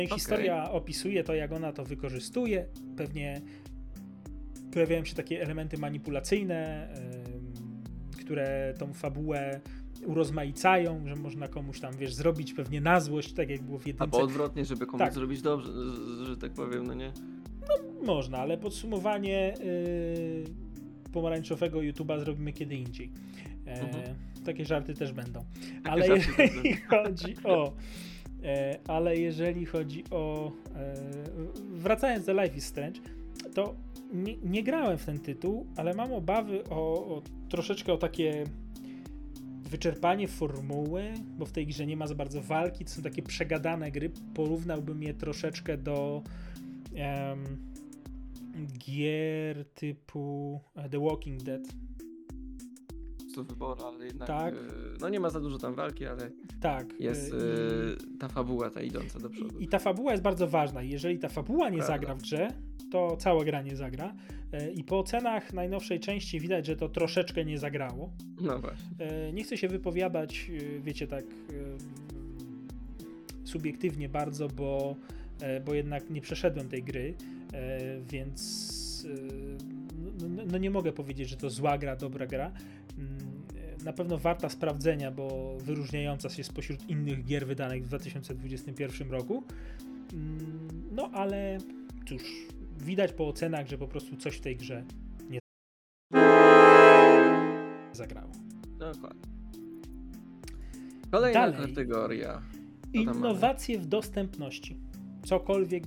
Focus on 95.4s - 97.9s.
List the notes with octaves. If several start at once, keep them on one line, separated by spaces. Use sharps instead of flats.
E3 C4 D#4 E4 G#4 A4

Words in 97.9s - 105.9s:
zagrało. Dokładnie. Kolejna Dalej. kategoria. Co Innowacje w dostępności. Cokolwiek